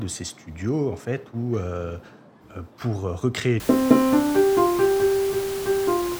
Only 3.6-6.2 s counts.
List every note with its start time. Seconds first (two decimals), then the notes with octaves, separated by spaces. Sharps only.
3.69 C4
3.91 C4
4.13 D4
4.35 G4
4.57 F4
4.79 G4
5.00 G4
5.32 G4
5.66 G4
5.87 F4